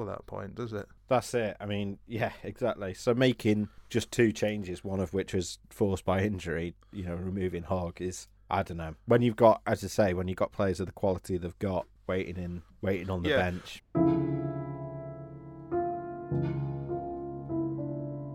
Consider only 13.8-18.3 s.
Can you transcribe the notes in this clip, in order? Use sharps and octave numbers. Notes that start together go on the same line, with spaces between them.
D2 C#3 F3 E4
F4
C#2 C#3 E3
F4
E4
D4